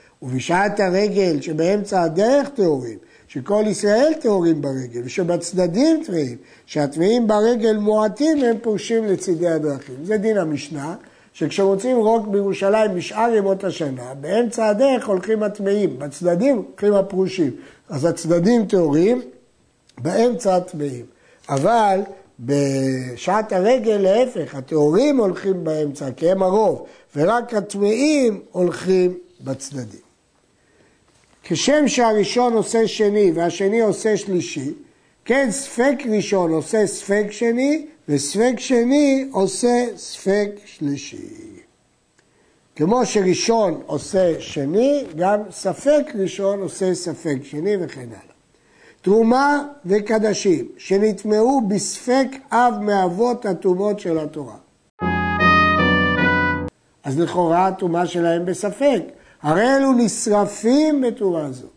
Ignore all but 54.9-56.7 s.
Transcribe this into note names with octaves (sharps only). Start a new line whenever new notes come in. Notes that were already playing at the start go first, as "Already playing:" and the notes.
F2 F3 G#3 D4 F#4 G#4
F2 F3 G#3 D4 F#4 D#5
F2 D3 F#3 B3 D#4 D5
F2 D3 F#3 B3 D#4 B4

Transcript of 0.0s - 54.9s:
ובשעת הרגל שבאמצע הדרך טהורים, שכל ישראל טהורים ברגל, ושבצדדים טמאים, שהטמאים ברגל מועטים הם פורשים לצידי הדרכים. זה דין המשנה, שכשרוצים רוק בירושלים בשאר ימות השנה, באמצע הדרך הולכים הטמאים, בצדדים הולכים הפרושים. אז הצדדים טהורים, באמצע הטמאים. אבל בשעת הרגל להפך, הטהורים הולכים באמצע כי הם הרוב, ורק הטמאים הולכים בצדדים. כשם שהראשון עושה שני והשני עושה שלישי, כן ספק ראשון עושה ספק שני, וספק שני עושה ספק שלישי. כמו שראשון עושה שני, גם ספק ראשון עושה ספק שני וכן הלאה. תרומה וקדשים שנטמעו בספק אב מאבות הטומאות של התורה.